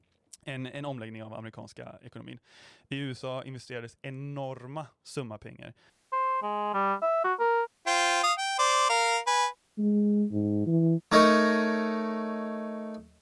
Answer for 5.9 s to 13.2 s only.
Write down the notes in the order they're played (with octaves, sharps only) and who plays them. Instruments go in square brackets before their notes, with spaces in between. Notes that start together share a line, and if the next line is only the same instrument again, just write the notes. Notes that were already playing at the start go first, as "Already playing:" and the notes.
[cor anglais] C5
G#3
G3
E5
F#4
A#4
[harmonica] F4 C5 G5
F5 D#6
G5
C5 D5
A#4 F5
B4 G#5
[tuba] G#3
G#2
E3
[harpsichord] A3 D#4 A#4 C#5 D#5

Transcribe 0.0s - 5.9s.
en, en omläggning av amerikanska ekonomin. I USA investerades enorma summa pengar